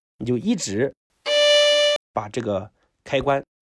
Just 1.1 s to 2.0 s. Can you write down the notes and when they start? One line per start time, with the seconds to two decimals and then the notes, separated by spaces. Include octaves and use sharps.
1.28 D5